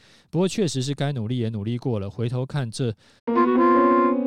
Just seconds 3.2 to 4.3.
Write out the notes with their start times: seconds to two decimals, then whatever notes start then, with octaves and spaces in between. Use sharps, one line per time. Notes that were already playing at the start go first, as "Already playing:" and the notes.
3.27 A#3
3.35 B3 F4
3.46 F#4
3.55 C4 F4
3.75 C#4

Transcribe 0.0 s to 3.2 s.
不过确实是该努力也努力过了。回头看这